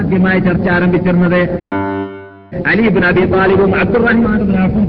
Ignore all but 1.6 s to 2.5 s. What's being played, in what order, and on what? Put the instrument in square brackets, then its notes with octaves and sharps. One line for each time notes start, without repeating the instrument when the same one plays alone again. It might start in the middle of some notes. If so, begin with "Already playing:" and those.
[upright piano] G2